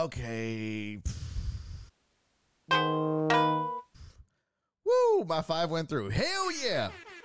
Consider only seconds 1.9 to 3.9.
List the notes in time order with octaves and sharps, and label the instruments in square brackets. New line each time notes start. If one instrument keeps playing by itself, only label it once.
[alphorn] D#3 [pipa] B3 G#4 C5
[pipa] A#3 B4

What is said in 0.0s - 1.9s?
okay.